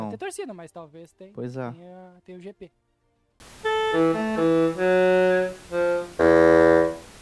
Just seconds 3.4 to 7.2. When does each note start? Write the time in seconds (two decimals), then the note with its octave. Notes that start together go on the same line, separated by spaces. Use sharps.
3.65 A4
3.93 E3
4.14 A3
4.37 E3
4.77 F#3
5.70 F3
6.19 E2